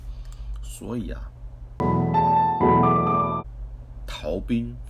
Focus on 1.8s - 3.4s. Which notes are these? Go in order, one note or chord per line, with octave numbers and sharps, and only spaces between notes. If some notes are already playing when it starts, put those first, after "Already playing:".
Already playing: E2 B2 F#3 A3 B5
A5
E2 B2 F#3 A3 B5
D6
D6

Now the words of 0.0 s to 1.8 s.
所以啊，